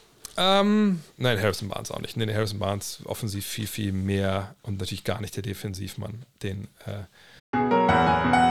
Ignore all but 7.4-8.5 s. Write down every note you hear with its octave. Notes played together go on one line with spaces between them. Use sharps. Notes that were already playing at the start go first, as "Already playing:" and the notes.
B2 G#4
F#3 A#4
E2 F#5
E2 G#5
B2
F#5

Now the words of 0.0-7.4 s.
ähm, nein, Harrison Barnes auch nicht. Nee, Harrison Barnes offensiv viel, viel mehr und natürlich gar nicht der Defensivmann, den äh,